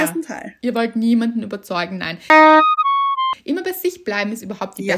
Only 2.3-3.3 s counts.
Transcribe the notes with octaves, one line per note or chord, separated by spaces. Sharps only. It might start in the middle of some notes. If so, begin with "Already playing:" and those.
Already playing: D#4 D#6
D#6
C#6
C6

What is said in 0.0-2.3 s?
ersten Teil. Ihr wollt niemanden überzeugen, nein.